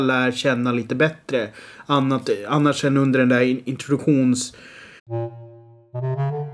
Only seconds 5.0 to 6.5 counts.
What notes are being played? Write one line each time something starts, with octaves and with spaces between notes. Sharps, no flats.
A#2
B2
C3
C#3
D3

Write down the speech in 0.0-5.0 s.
lär känna lite bättre. Annat, annars än under den där in- introduktions...